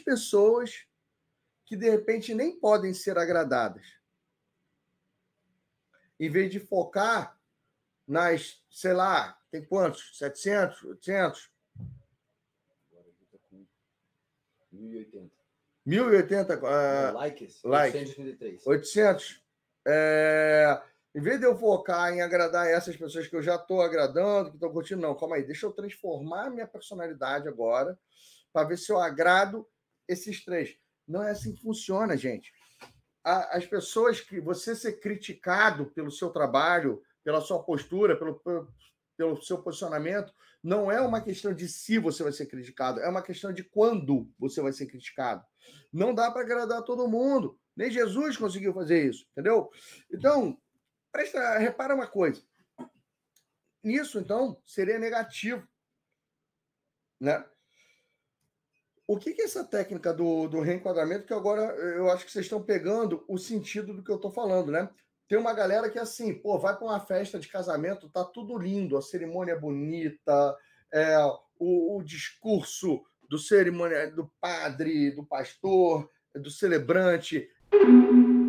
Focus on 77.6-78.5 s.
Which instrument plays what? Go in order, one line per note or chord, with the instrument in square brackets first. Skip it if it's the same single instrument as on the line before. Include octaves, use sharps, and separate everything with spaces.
[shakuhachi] G#4
G4
B3